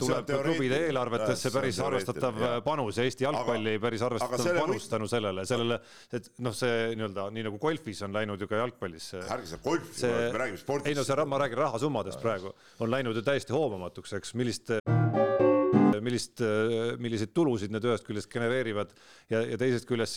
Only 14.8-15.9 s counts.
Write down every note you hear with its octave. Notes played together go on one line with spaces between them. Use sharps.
A#2 D#3 E4
G4 C#5 D#5 G5
D4 F#4 C5
D3 G#3 B3 F#4 G4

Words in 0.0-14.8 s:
tuleb klubide eelarvetesse päris arvestatav jah. panus ja Eesti jalgpalli aga, päris arvestatav panus tänu sellele, sellele, et noh, see nii-öelda nii nagu golfis on läinud ju ka jalgpallis. ärge seda golfi, me räägime spordist. ei no see, ma räägin rahasummadest praegu, on läinud ju täiesti hoomamatuks, eks, millist,